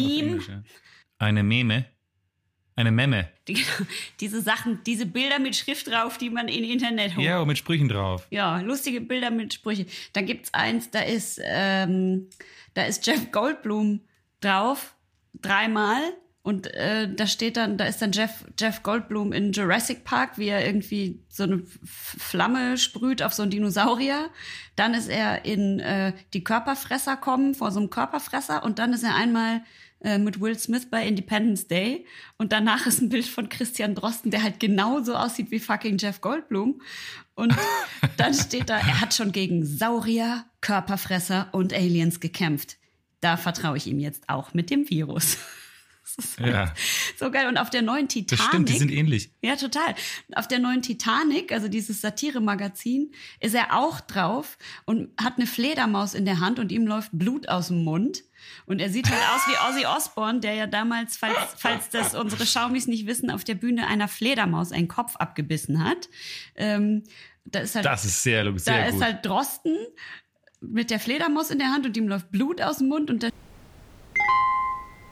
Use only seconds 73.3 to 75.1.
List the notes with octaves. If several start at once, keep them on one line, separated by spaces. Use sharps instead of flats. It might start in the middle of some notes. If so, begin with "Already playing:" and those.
G#5 C6 B6 C7